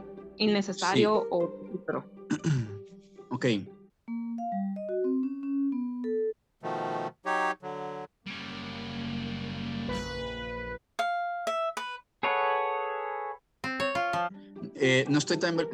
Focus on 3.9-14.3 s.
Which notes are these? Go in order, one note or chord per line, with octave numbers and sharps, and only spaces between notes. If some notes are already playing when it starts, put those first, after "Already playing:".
A#3
F5
G3
D#5
F#4
C4
C#4
C#4
B3
A4
B2 D#3 F3 A3
F#3 D#4 G4 C#5
D3 F#3
F#1 G3 A#3 C#4
A#1 B4
F5
E5
B4
G#4 A4 B4 C#5 F#5
C4
C#5
F4
F3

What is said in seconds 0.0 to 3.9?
innecesario o Ok.